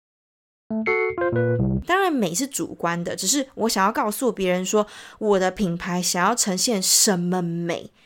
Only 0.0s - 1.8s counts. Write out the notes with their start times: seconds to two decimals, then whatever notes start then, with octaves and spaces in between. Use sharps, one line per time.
0.71 A3
0.86 F#4 A4 C7 C#7
1.18 F4 C5
1.32 A#2 B4
1.59 C2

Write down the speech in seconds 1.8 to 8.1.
当然，美是主观的，只是我想要告诉别人说，我的品牌想要呈现什么美，